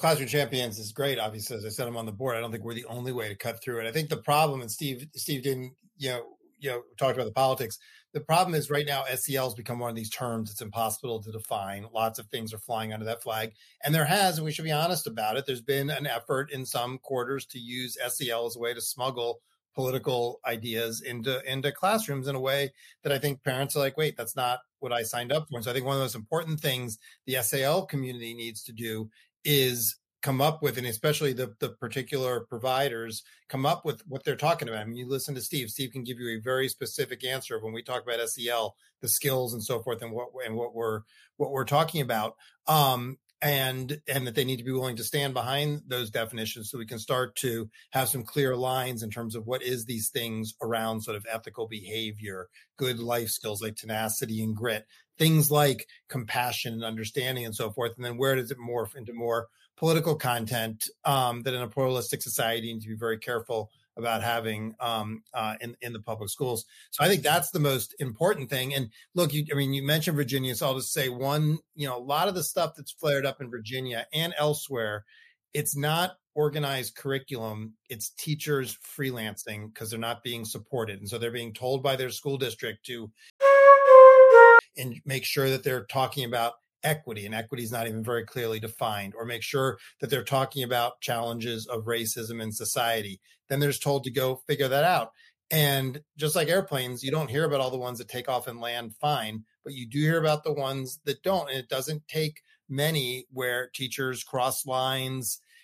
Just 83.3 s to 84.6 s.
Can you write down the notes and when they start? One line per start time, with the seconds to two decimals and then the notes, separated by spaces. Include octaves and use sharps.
83.42 C#5
83.86 C5
84.31 A#4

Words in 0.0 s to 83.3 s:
Classroom champions is great. Obviously, as I said, I'm on the board. I don't think we're the only way to cut through it. I think the problem, and Steve, Steve didn't, you know, you know, talked about the politics. The problem is right now SEL has become one of these terms it's impossible to define. Lots of things are flying under that flag. And there has, and we should be honest about it, there's been an effort in some quarters to use SEL as a way to smuggle political ideas into into classrooms in a way that I think parents are like, wait, that's not what I signed up for. And so I think one of the most important things the SEL community needs to do is come up with, and especially the, the particular providers come up with what they're talking about. I mean, you listen to Steve. Steve can give you a very specific answer when we talk about SEL, the skills and so forth, and what and what we're what we're talking about. Um, and and that they need to be willing to stand behind those definitions so we can start to have some clear lines in terms of what is these things around sort of ethical behavior good life skills like tenacity and grit things like compassion and understanding and so forth. And then where does it morph into more political content um, that in a pluralistic society you need to be very careful about having um, uh, in in the public schools. So I think that's the most important thing. And look, you, I mean, you mentioned Virginia, so I'll just say one. You know, a lot of the stuff that's flared up in Virginia and elsewhere, it's not organized curriculum. It's teachers freelancing because they're not being supported, and so they're being told by their school district to